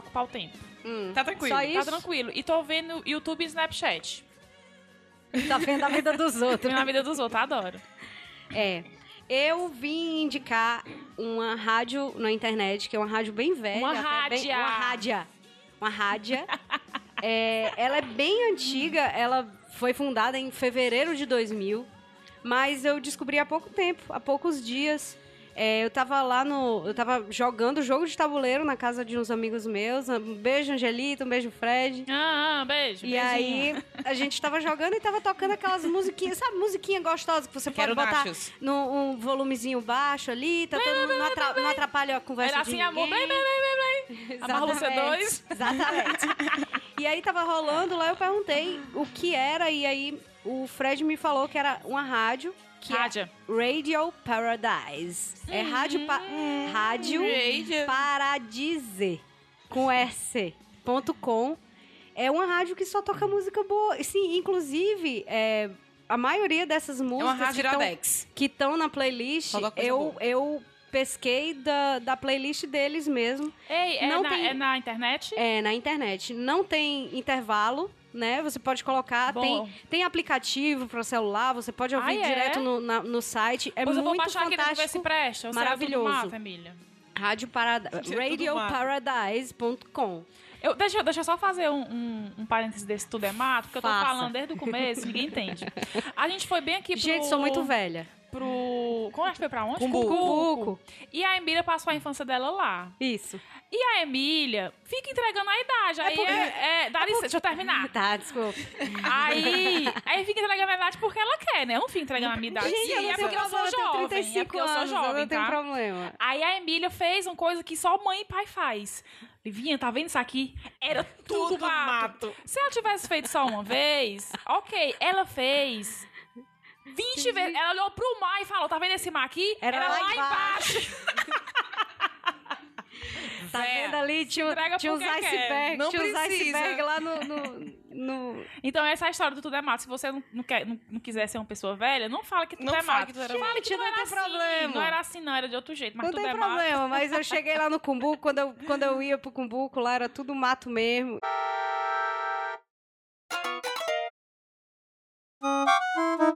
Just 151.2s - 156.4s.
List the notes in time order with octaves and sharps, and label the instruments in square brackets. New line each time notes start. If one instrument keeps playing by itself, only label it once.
[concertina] G4 A4 A#4 E5 G5
[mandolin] F4 A#4 C#5 F5
B3 F4 C#6
B4 G5 A5 B5
E5 C#6 E6
A#4 D#5 F5
[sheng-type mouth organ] C#4 D#6
F5 G5 C#6 D6
F#5
E4 C6
D#4 E4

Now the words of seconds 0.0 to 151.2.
ocupar o tempo. Hum, Tá tranquilo. Só Tá isso? tranquilo. E tô vendo YouTube e Snapchat. Tá vendo a vida dos outros. Na vida dos outros, adoro. É. Eu vim indicar uma rádio na internet, que é uma rádio bem velha. Uma até bem- rádia. uma rádia. Uma rádia. É, ela é bem antiga, ela foi fundada em fevereiro de 2000, mas eu descobri há pouco tempo, há poucos dias. É, eu tava lá no. Eu tava jogando jogo de tabuleiro na casa de uns amigos meus. Um beijo, Angelita, um beijo, Fred. Ah, ah, beijo. E beijinho. aí, a gente tava jogando e tava tocando aquelas musiquinhas, sabe, musiquinha gostosa que você Quero pode botar nachos. num um volumezinho baixo ali, tá todo mundo, não, atra- não atrapalha a conversa Era de assim, amor. Blém, ninguém. blém, blém, blém. A Marlúcia Exatamente. 2. Exatamente. e aí tava rolando lá, eu perguntei o que era, e aí o Fred me falou que era uma rádio. Que Rádio. é Radio Paradise. É rádio, pa rádio Radio. Paradise. Com S. Ponto com. É uma rádio que só toca música boa. Sim, inclusive, é, a maioria dessas É uma músicas rádio que estão na playlist, eu, boa. eu pesquei da, da playlist deles mesmo. Ei, é, Não na, tem- é na internet? É, na internet. Não tem intervalo, né? Você pode colocar. Bom. Tem, tem aplicativo para celular, você pode ouvir Ah, é? direto no, na- no site. É Pois eu vou muito baixar aqui pra ver se fantástico. presta. Maravilhoso. É tudo mato, Emília. Rádio Parada radioparadise.com. Eu, deixa, eu- deixa eu só fazer um, um, um parênteses desse tudo é mato, porque eu tô Faça. falando desde o começo, ninguém entende. A gente foi bem aqui pro... Gente, sou muito velha. Pro... Como é que foi pra onde? Cumbuco. Cumbuco. E a Emília passou a infância dela lá. Isso. E a Emília fica entregando a idade. Aí porque- é... é- dá licença, deixa eu terminar. Tá, desculpa. Aí, aí fica entregando a idade porque ela quer, né? Eu não fico entregando a minha idade. Gente, eu Sim, não é porque eu sou eu jovem. 35 é porque eu sou eu jovem, não tenho tá? problema. Aí a Emília fez uma coisa que só mãe e pai faz. Livinha, tá vendo isso aqui? Era tudo, Tudo mato. mato. Se ela tivesse feito só uma vez, ok, ela fez 20 vezes. Ela olhou pro mar e falou: tá vendo esse mar aqui? Era lá embaixo. Tá Véia, vendo ali? Tinha, tinha uns porque quer. icebergs. Não Tinha uns precisa. icebergs lá no, no, no- Então, essa é a história do Tudo é Mato. Se você não, não quer, não, não quiser ser uma pessoa velha, não fala que tudo Não é mato. que tudo era Fala mato. que não Não era tem assim. problema. Não era assim, não. Era de outro jeito. Mas Não tudo tem é problema, mas eu cheguei lá no Cumbuco, quando eu, quando eu ia pro Cumbuco, lá era tudo mato mesmo,